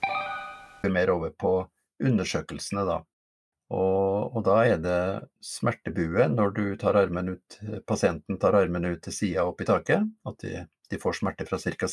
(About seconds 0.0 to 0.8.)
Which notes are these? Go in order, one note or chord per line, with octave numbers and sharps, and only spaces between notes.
G5
D5
D#6
G5
F#6